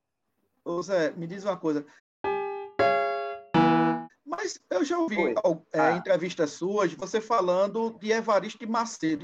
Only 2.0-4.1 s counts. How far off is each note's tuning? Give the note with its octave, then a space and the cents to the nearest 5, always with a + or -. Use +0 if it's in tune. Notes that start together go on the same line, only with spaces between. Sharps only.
G4 +30 G#5 +35
G#4 -25 C#5 +0 F5 -30
E3 +0 B3 -45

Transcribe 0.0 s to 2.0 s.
Ô, Zé, me diz uma coisa.